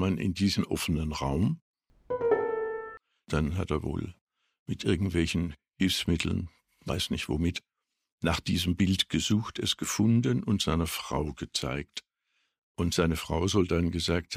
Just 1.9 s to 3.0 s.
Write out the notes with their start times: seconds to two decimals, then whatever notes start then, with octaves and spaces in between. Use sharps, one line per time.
2.10 B4
2.21 A#4
2.31 A4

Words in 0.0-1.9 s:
man in diesen offenen Raum.